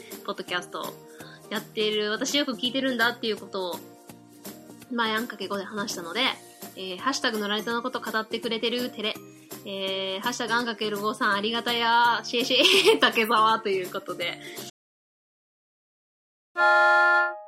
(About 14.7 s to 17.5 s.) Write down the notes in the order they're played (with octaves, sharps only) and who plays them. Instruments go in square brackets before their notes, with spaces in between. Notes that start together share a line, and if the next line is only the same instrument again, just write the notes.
[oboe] F4 [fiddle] D#5 G#5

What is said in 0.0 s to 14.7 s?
ポッドキャストやっている、私よく聞いてるんだっていうことを、前あんかけ語で話したので、えー、ハッシュタグのライトのこと語ってくれてるテレ、えー、ハッシュタグあんかける5さんありがたや、シェシェ 竹澤ということで、